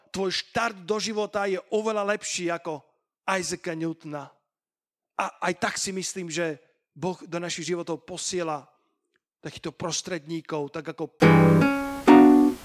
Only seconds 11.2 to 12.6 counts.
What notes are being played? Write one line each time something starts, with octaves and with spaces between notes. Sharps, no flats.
G2 E3 G3 G#3
C#4
B3 D4 F#4 F5 A#5